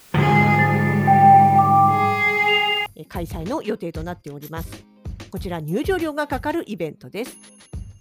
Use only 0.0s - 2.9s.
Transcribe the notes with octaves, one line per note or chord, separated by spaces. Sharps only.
G#2 D3 F3 G#3 G#4
G3 A6
G5
G5 D6
G#4
F7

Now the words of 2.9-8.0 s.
開催の予定となっております。こちら入場料がかかるイベントです。